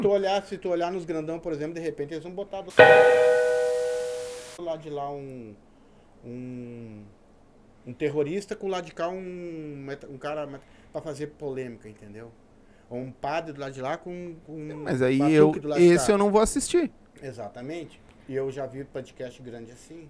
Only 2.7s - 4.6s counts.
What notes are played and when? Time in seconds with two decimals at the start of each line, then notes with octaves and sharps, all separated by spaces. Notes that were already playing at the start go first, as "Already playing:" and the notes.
2.79 B4 D#5 G5 G#5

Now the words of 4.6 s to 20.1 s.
lado de lá um. um. um terrorista com o lado de cá um. um cara pra fazer polêmica, entendeu? Ou um padre do lado de lá com. com um Mas aí eu, do lado de esse eu não vou assistir. Exatamente. E eu já vi podcast grande assim.